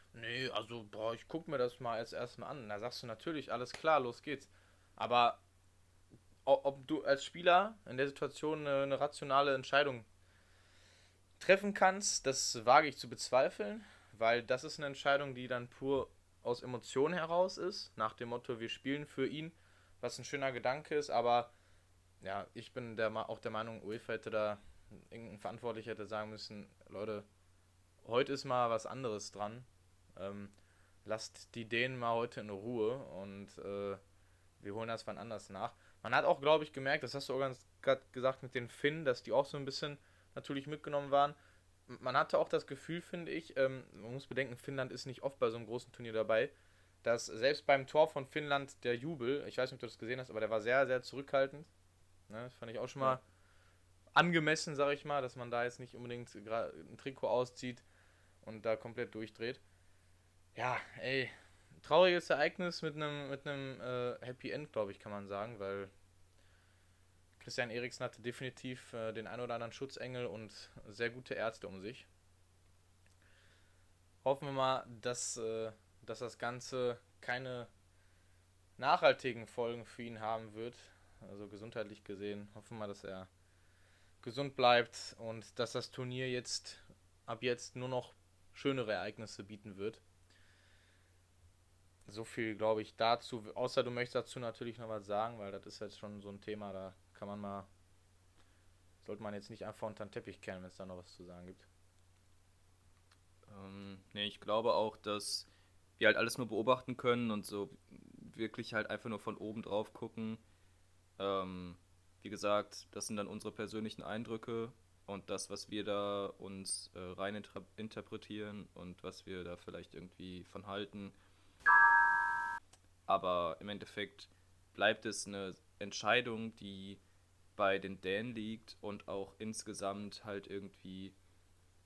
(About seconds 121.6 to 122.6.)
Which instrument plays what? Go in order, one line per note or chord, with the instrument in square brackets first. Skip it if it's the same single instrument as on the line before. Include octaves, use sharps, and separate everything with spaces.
[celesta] A#5 B5 D6 E6 G6 G#6